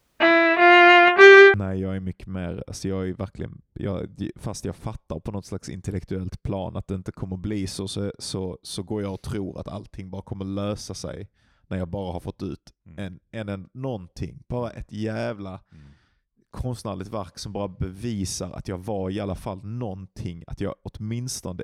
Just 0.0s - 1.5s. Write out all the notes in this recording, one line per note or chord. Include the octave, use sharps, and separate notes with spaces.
E4
F4
G4